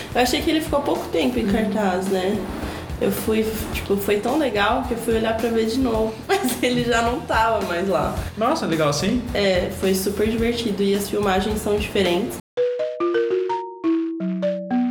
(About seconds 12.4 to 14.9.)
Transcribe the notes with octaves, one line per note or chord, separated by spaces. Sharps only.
B4
D#5
F4
A#4
F#4
A#5
E4
F#3
D5
B3